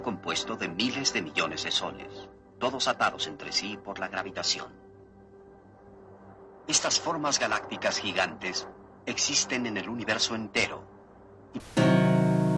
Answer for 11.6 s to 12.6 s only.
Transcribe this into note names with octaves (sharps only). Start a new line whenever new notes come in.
C3 D#3 F#3